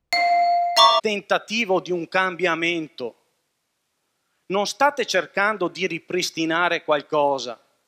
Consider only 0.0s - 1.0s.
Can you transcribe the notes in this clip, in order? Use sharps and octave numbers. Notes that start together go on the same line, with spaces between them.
F5
E5 A#5 C#6 D6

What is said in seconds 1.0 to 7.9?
tentativo di un cambiamento, non state cercando di ripristinare qualcosa